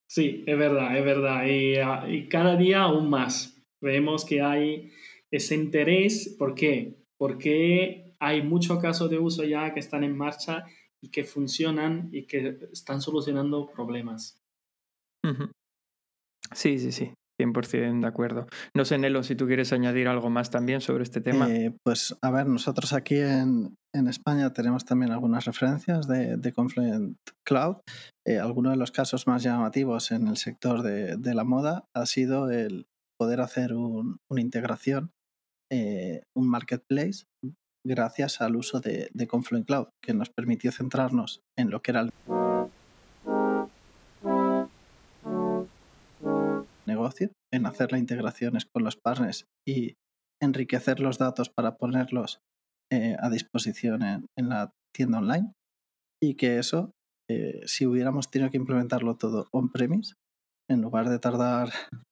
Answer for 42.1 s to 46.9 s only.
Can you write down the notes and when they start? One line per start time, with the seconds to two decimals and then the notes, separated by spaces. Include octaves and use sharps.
42.27 B2 F#3 A#3 D#4
43.26 G#3 C4 D#4 G4 A#4
44.25 G3 C4 E4
45.24 D3 F#3 A3
46.23 D#3 G#3 C#4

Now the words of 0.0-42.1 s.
Sí, es verdad, es verdad. Y, ah, y cada día aún más. Vemos que hay ese interés. ¿Por qué? Porque hay muchos casos de uso ya que están en marcha y que funcionan y que están solucionando problemas. Sí, sí, sí. 100% de acuerdo. No sé, Nelo, si tú quieres añadir algo más también sobre este tema. Eh, pues a ver, nosotros aquí en, España tenemos también algunas referencias de, Confluent Cloud. Eh, alguno de los casos más llamativos en el sector de, la moda ha sido el poder hacer una integración, eh, un marketplace gracias al uso de, Confluent Cloud, que nos permitió centrarnos en lo que era el